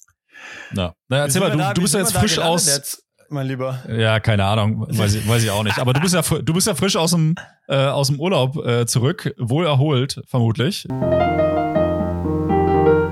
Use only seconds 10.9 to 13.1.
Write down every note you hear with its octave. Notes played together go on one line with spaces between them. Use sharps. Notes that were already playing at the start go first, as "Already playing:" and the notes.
Already playing: C3
F2 D#5
D#5
F5
D#3
D#5
D#3 F5
F2 D#5
F2
D#3
F2 G4
G4
D#3
A#4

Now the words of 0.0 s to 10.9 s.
Ja. Na, erzähl mal, du, da- du bist ja jetzt frisch aus. Jetzt, mein Lieber. Ja, keine Ahnung, weiß ich, weiß ich auch nicht. Aber du bist ja, du bist ja frisch aus dem, äh, aus dem Urlaub äh, zurück, wohl erholt, vermutlich.